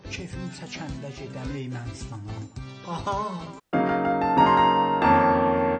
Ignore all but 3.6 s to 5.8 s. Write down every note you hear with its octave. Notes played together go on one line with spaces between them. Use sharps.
C#3 F#3 A#3 D#4 F5
F5
F5
A5
C#3 F#3 A#3 D#4 A#5
C6
A#5
F2 D#3 A#3 C#4 A5